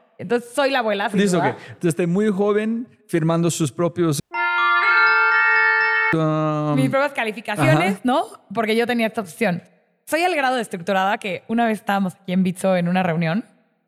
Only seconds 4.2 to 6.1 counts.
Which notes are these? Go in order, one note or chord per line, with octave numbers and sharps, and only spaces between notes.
F4 A#5
D6
A4 F6
G6
F6
A6
A4 A#6
A#6
A6
A#6